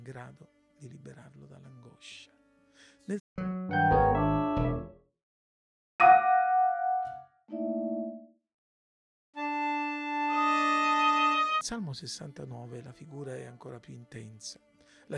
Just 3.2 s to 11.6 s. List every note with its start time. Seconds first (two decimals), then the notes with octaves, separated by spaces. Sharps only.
3.38 F#3
3.69 G2 D#3 F#5 G6
3.91 G#1 B3 F4 G#4 A#4 C#5
4.15 D4 E5
4.56 E1
6.00 F5 F#5 D6 A#6 D#7
7.48 A3 A#3 D#4 E4 D5 E5
9.36 D4 A5
10.34 D#5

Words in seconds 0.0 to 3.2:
grado di liberarlo dall'angoscia. Nel